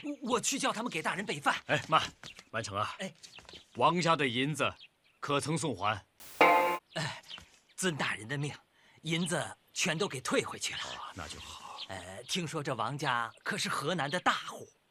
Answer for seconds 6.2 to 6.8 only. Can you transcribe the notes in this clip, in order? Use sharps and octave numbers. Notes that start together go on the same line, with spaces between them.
F3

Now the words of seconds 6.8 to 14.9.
哎，遵大人的命，银子全都给退回去了。哦，那就好。呃，听说这王家可是河南的大户，